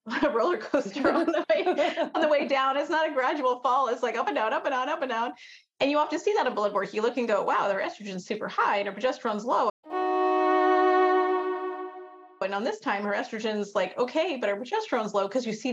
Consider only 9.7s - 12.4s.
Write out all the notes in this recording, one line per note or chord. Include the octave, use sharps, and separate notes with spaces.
D#4 F#4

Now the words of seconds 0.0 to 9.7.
a roller coaster on the way on the way down. It's not a gradual fall. It's like up and down, up and down, up and down. And you often see that in blood work. You look and go, wow, their estrogen's super high and her progesterone's low.